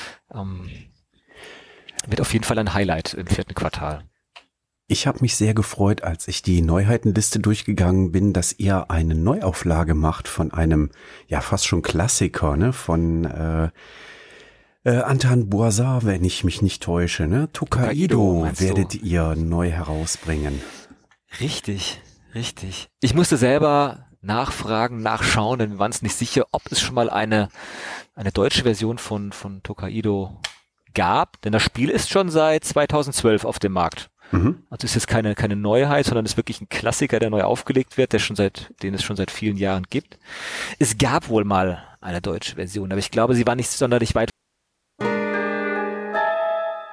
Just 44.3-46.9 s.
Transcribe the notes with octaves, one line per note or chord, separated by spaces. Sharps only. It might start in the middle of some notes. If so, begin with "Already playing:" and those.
G#3 D4 A#4
G4
G#5
D#5 E5 G#5 A5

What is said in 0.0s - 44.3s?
Ähm, wird auf jeden Fall ein Highlight im vierten Quartal. Ich habe mich sehr gefreut, als ich die Neuheitenliste durchgegangen bin, dass ihr eine Neuauflage macht von einem, ja fast schon Klassiker, ne, von äh, äh, Antan Boisar, wenn ich mich nicht täusche, ne? Tokaido, Tokaido werdet du? ihr neu herausbringen. Richtig, richtig. Ich musste selber nachfragen, nachschauen, denn wir waren uns nicht sicher, ob es schon mal eine, eine deutsche Version von, von Tokaido gab, denn das Spiel ist schon seit 2012 auf dem Markt. Mhm. Also ist jetzt keine, keine Neuheit, sondern ist wirklich ein Klassiker, der neu aufgelegt wird, der schon seit, den es schon seit vielen Jahren gibt. Es gab wohl mal eine deutsche Version, aber ich glaube, sie war nicht sonderlich weit